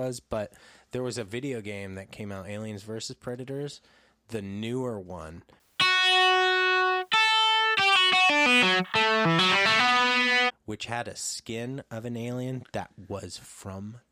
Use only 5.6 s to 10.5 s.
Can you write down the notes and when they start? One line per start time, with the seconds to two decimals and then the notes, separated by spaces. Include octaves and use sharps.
5.81 F#4
7.14 A4
7.79 G4
7.96 F#4
8.13 F#4
8.30 D4
8.46 B3
8.63 F#3
8.95 A3
9.25 E3
9.38 F#3
9.51 G3
9.65 A3
9.79 B3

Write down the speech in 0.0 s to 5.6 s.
was, but there was a video game that came out, Aliens versus Predators, the newer one,